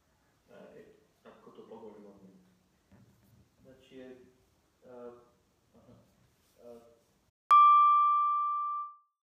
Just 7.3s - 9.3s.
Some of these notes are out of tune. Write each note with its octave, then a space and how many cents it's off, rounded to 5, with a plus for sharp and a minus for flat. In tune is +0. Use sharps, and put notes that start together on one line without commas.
D6 +5